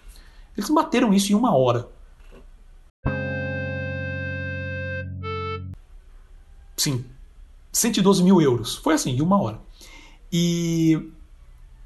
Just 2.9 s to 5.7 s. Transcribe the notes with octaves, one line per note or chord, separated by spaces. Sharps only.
F#2 C#3 G#3 C4 C5
A4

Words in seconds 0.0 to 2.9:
Eles bateram isso em uma hora.